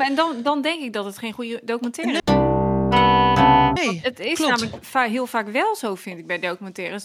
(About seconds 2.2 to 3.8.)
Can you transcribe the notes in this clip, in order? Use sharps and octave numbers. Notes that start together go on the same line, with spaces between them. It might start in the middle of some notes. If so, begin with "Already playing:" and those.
C2 D4 D5 B5
B3 A4 F#5
C#3 A3 B3 C4 D4 E6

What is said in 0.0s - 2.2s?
En dan, dan denk ik dat het geen goede documentaire is.